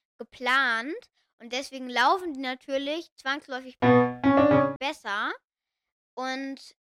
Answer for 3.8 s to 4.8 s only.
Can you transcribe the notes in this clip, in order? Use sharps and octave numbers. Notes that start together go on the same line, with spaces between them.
B2 B3
C#4
D4
C#3 C#4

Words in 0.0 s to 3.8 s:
geplant und deswegen laufen die natürlich zwangsläufig